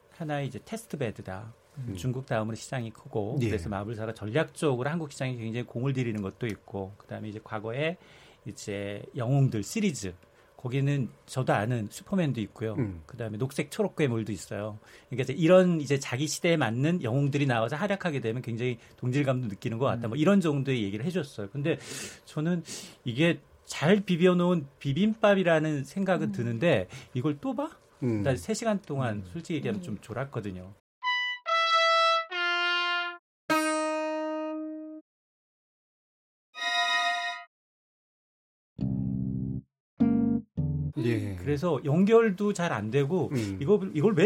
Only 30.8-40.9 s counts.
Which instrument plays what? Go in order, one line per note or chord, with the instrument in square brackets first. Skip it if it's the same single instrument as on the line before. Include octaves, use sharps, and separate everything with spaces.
[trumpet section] B5
E5
F4
[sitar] D#4
[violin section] F5 B5 D#6 A#6
[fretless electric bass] D#1 C2
G1 G#3 A#3 C#4
E2 D3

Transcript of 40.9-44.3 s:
예. 그래서 연결도 잘안 되고 음. 이걸 이걸 왜